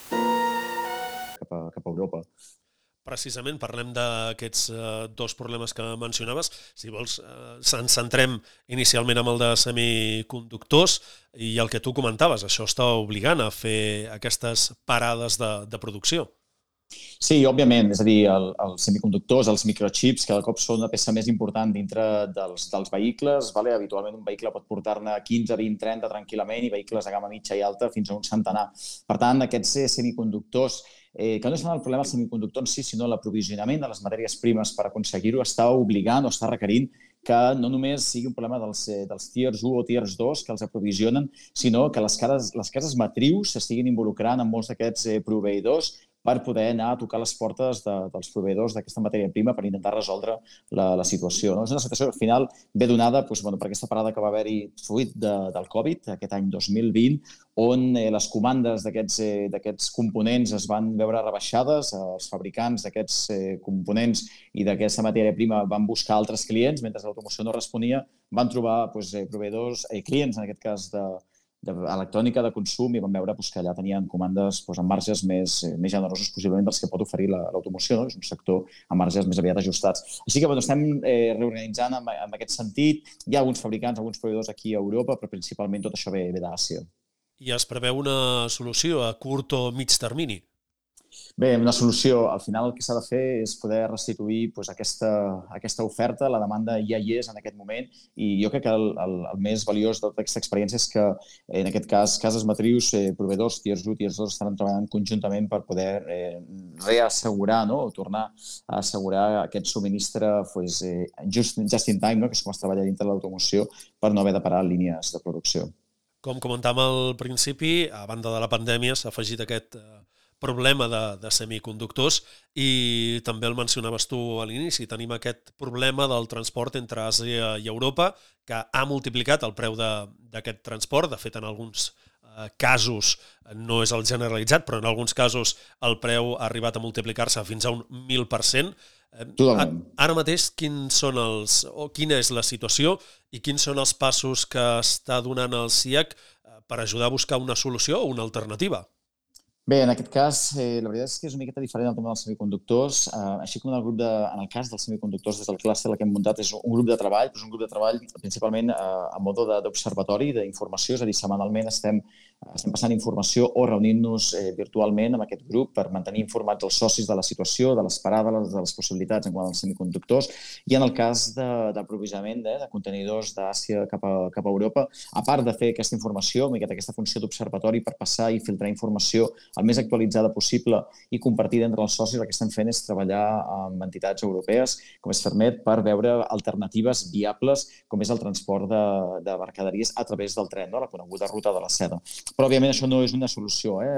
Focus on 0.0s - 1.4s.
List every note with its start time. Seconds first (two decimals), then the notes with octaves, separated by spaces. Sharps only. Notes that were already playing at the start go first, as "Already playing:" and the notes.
0.11 F3 A#3 B4 A#5
0.88 F#5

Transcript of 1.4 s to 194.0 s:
cap, a, cap a Europa. Precisament parlem d'aquests eh, dos problemes que mencionaves. Si vols, eh, ens centrem inicialment amb el de semiconductors i el que tu comentaves, això està obligant a fer aquestes parades de, de producció. Sí, òbviament, és a dir, el, els semiconductors, els microchips, cada cop són una peça més important dintre dels, dels vehicles. Vale? Habitualment un vehicle pot portar-ne 15, 20, 30 tranquil·lament i vehicles de gamma mitja i alta fins a un centenar. Per tant, aquests semiconductors, eh, que no són el problema del semiconductor en si, sinó l'aprovisionament de les matèries primes per aconseguir-ho, està obligant o està requerint que no només sigui un problema dels, eh, dels tiers 1 o tiers 2 que els aprovisionen, sinó que les cases, les cases matrius s'estiguin involucrant en molts d'aquests eh, proveïdors per poder anar a tocar les portes de, dels proveïdors d'aquesta matèria prima per intentar resoldre la, la situació. No? És una situació al final ve donada doncs, bueno, per aquesta parada que va haver-hi fruit de, del Covid aquest any 2020, on eh, les comandes d'aquests eh, components es van veure rebaixades, els fabricants d'aquests eh, components i d'aquesta matèria prima van buscar altres clients, mentre l'automoció no responia, van trobar doncs, eh, proveïdors, eh, clients en aquest cas de, d'electrònica de consum i vam veure doncs, que allà tenien comandes doncs, amb marges més, eh, més generosos possiblement dels que pot oferir l'automoció. No? És un sector amb marges més aviat ajustats. Així que bueno, estem eh, reorganitzant en, en aquest sentit. Hi ha alguns fabricants, alguns proveïdors aquí a Europa, però principalment tot això ve, ve d'Àsia. I es preveu una solució a curt o mig termini? Bé, una solució, al final el que s'ha de fer és poder restituir doncs, aquesta, aquesta oferta, la demanda ja hi és en aquest moment i jo crec que el, el, el més valiós de tota aquesta experiència és que en aquest cas cases matrius, eh, proveïdors, tiers 1, tiers 2 estan treballant conjuntament per poder eh, reassegurar no? o tornar a assegurar aquest subministre pues, eh, just, just in time, no? que és com es treballa dintre de l'automoció per no haver de parar línies de producció. Com comentàvem al principi, a banda de la pandèmia s'ha afegit aquest eh, problema de, de semiconductors i també el mencionaves tu a l'inici, tenim aquest problema del transport entre Àsia i Europa que ha multiplicat el preu d'aquest transport, de fet en alguns eh, casos no és el generalitzat, però en alguns casos el preu ha arribat a multiplicar-se fins a un 1.000%. Eh, Totalment. Ara mateix, quins són els, o quina és la situació i quins són els passos que està donant el CIAC eh, per ajudar a buscar una solució o una alternativa? Bé, en aquest cas, eh, la veritat és que és una miqueta diferent el tema dels semiconductors. Eh, així com en el, grup de, en el cas dels semiconductors des del clúster que hem muntat és un grup de treball, però és un grup de treball principalment eh, a modo d'observatori, d'informació, és a dir, setmanalment estem, estem passant informació o reunint-nos eh, virtualment amb aquest grup per mantenir informats els socis de la situació, de les parades, de les possibilitats en quant als semiconductors. I en el cas d'aprovisionament de, de, de contenidors d'Àsia cap, a, cap a Europa, a part de fer aquesta informació, miqueta aquesta funció d'observatori per passar i filtrar informació el més actualitzada possible i compartir entre els socis, el que estem fent és treballar amb entitats europees, com és Fermet, per veure alternatives viables, com és el transport de, de mercaderies a través del tren, no? la coneguda ruta de la seda. Però, òbviament, això no és una solució eh?